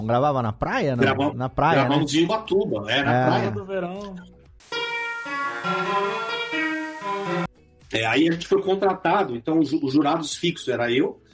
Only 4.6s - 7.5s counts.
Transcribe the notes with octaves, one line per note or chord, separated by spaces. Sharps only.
A#4
C#4
A#2
F3
G3
A3
A#4
D#4
G3
E3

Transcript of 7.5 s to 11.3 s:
É, aí a gente foi contratado, então os, os jurados fixos era eu,